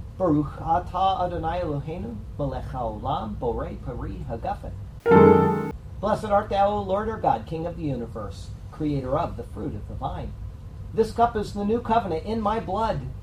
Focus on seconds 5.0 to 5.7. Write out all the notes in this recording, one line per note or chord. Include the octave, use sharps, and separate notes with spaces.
A#4
F#2 D#3 G#3 A4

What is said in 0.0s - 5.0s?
Baruch atah Adonai Eloheinu, melech haolam, borei pari hagafen.